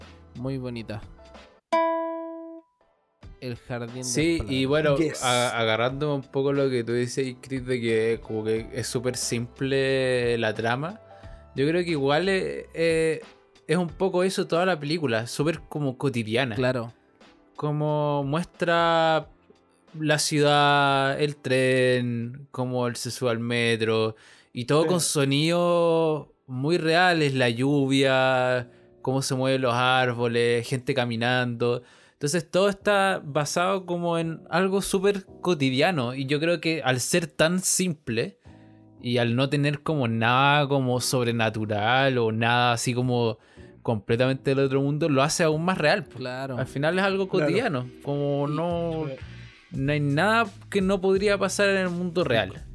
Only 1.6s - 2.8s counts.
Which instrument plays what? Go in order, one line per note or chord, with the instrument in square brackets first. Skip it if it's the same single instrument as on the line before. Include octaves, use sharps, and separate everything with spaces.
[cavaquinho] E4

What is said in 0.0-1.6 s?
muy bonita.